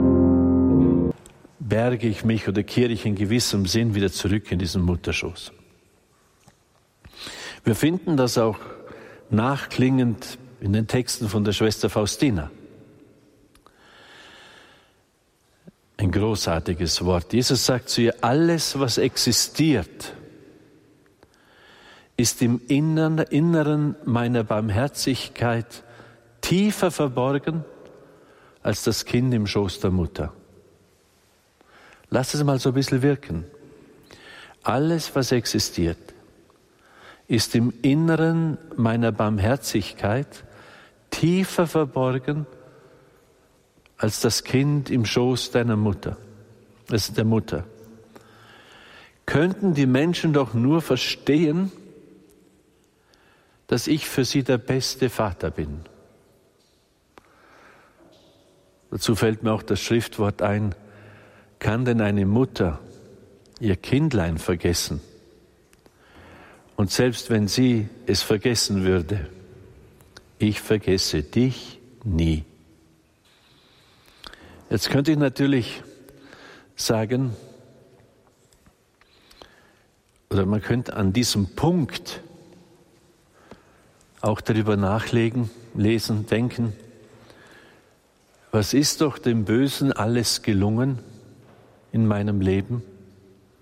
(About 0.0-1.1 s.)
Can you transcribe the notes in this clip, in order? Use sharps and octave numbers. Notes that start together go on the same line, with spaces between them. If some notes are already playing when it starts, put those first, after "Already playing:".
Already playing: F2 C3 G3 C4 F4
D2 D3 F3 A#3